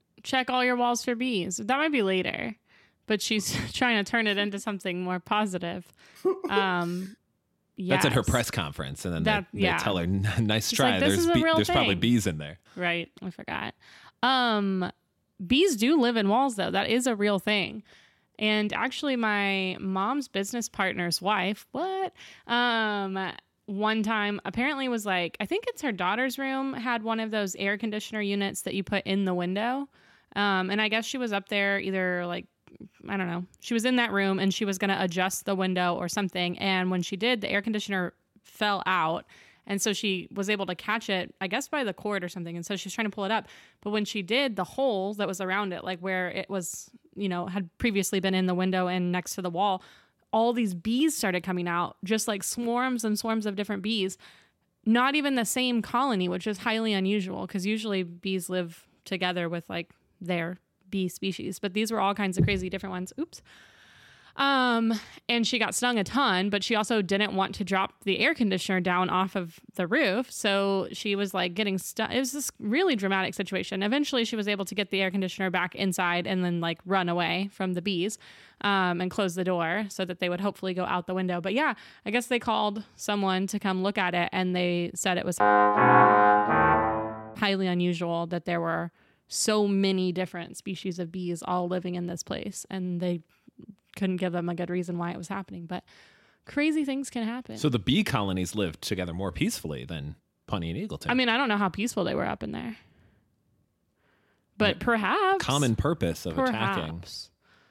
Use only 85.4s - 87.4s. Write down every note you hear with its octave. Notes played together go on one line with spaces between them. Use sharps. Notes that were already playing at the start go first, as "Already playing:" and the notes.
Already playing: G#2
G#2 B2 A3 C#4
D#2 A2 D#3 A3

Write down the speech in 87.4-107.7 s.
highly unusual that there were so many different species of bees all living in this place. And they couldn't give them a good reason why it was happening. But crazy things can happen. So the bee colonies lived together more peacefully than Pawnee and Eagleton. I mean, I don't know how peaceful they were up in there. But perhaps common purpose of attacking perhaps